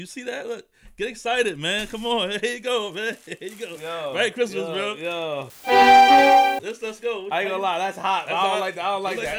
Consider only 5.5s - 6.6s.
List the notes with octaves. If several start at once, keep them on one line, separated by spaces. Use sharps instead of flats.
B3 G4 G5
C#4 G4